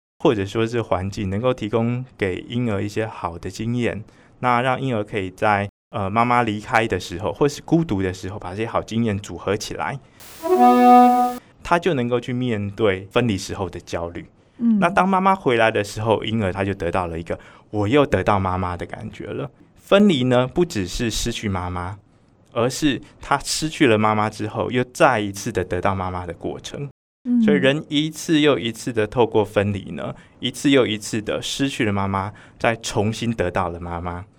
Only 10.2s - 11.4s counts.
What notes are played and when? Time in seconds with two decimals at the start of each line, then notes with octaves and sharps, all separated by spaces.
10.42 E4
10.49 F#4
10.56 B3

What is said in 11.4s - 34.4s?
他就能够去面对分离时候的焦虑。嗯，那当妈妈回来的时候，婴儿他就得到了一个我又得到妈妈的感觉了。分离呢，不只是失去妈妈，而是他失去了妈妈之后，又再一次的得到妈妈的过程。嗯，所以人一次又一次的透过分离呢，一次又一次的失去了妈妈，再重新得到了妈妈。